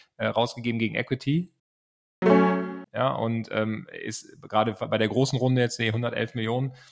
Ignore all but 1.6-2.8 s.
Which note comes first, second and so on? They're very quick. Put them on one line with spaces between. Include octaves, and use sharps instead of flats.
F#3 A3 C#4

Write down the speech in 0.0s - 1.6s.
äh, rausgegeben gegen Equity?